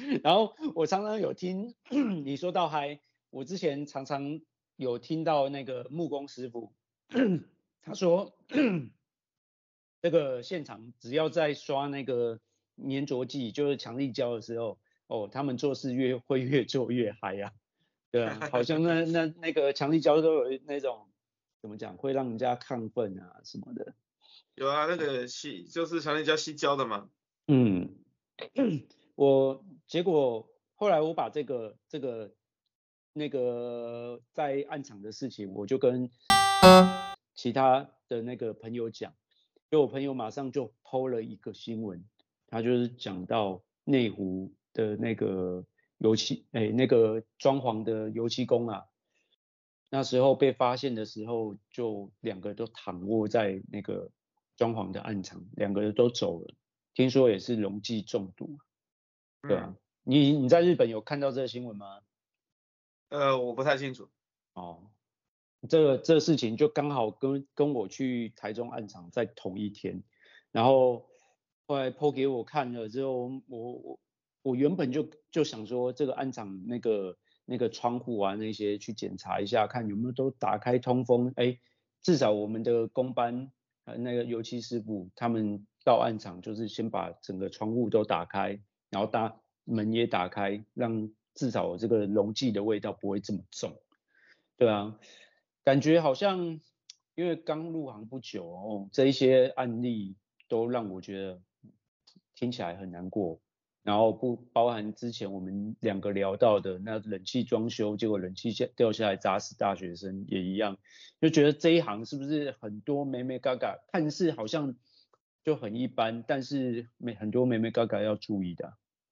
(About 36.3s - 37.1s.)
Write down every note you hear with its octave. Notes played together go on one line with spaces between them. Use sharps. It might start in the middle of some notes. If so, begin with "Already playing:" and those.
Already playing: G4
F#3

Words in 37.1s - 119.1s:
其他的那个朋友讲，就我朋友马上就 PO 了一个新闻，他就是讲到内湖的那个油漆，哎，那个装潢的油漆工啊，那时候被发现的时候，就两个都躺卧在那个装潢的暗场，两个人都走了，听说也是溶剂中毒，对啊，嗯、你你在日本有看到这个新闻吗？呃，我不太清楚。哦。这个这个事情就刚好跟跟我去台中暗场在同一天，然后后来剖给我看了之后，我我我原本就就想说这个案场那个那个窗户啊那些去检查一下，看有没有都打开通风，哎，至少我们的工班呃那个油漆师傅他们到案场就是先把整个窗户都打开，然后大门也打开，让至少这个溶剂的味道不会这么重，对啊。感觉好像，因为刚入行不久哦，这一些案例都让我觉得听起来很难过。然后不包含之前我们两个聊到的那冷气装修，结果冷气下掉下来砸死大学生也一样，就觉得这一行是不是很多眉眉角角，看似好像就很一般，但是没很多眉眉角角要注意的。